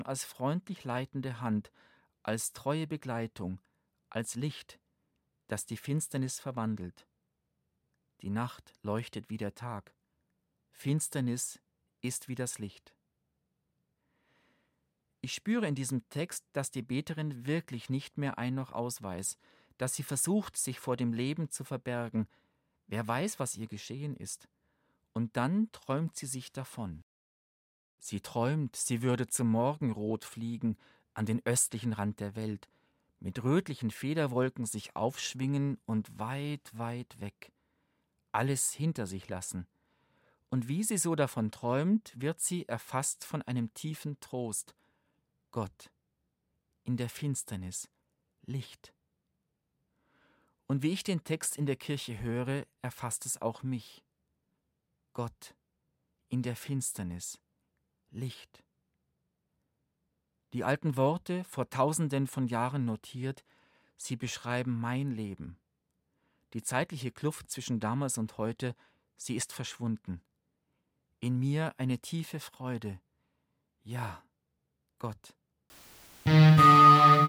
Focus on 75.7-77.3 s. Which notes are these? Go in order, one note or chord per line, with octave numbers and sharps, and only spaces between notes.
D#3
D3 D#6